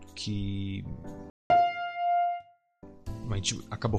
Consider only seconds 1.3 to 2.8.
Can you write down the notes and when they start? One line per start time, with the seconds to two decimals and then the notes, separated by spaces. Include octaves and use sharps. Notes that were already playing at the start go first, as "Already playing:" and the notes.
1.50 F5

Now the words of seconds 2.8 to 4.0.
a gente acabou